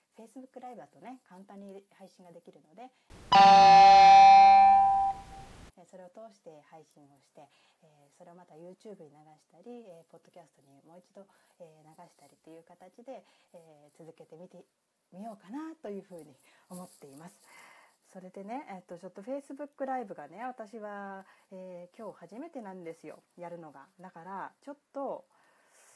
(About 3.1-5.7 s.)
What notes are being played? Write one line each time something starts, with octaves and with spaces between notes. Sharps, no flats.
G5 B5